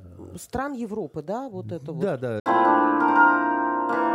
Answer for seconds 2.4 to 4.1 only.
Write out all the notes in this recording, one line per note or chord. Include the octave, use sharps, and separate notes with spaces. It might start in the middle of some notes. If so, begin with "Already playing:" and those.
A#2 F3 A3 C4 E4
D4
A#4
C5
A#4
E3 A#3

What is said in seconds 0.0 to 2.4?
Стран Европы, да, вот это вот? Да, да.